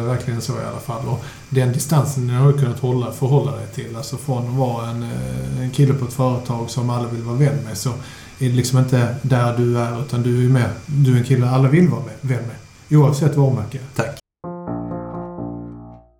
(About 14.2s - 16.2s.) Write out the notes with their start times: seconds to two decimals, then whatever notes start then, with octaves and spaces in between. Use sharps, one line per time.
14.44 F3
14.67 A#1
14.91 F3
15.13 F3
15.38 A#1